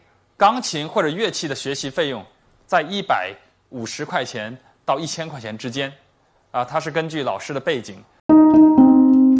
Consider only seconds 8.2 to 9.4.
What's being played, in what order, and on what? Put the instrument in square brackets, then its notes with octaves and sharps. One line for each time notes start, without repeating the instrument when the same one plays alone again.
[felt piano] D#4
D#4
C4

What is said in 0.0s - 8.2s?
钢琴或者乐器的学习费用在一百五十块钱到一千块钱之间，啊，它是根据老师的背景